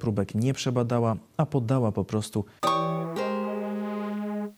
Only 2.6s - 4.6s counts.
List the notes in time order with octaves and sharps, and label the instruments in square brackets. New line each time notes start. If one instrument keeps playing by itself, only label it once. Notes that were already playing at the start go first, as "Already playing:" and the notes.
[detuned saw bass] E3 [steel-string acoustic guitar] G4 C#5 D5 [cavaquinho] C#6 D#6
[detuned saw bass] G#3 [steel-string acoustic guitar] G4 A#4 C5